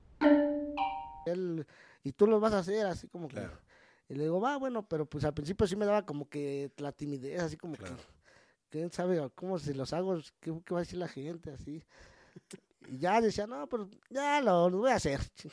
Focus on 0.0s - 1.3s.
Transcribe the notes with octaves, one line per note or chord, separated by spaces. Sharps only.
C#4 D4 D5
G5 A#5